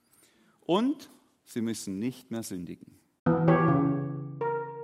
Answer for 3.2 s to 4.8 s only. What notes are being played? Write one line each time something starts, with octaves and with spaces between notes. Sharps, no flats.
E3 B3
E3 G4 C#5
C#3
A#4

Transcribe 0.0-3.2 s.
Und sie müssen nicht mehr sündigen.